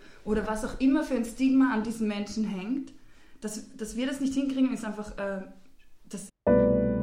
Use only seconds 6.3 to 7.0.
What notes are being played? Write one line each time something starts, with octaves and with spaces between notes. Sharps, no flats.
C2 B2 A3 B4 D5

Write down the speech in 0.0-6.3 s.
oder was auch immer für ein Stigma an diesen Menschen hängt. Dass, dass wir das nicht hinkriegen, ist einfach, äh, das,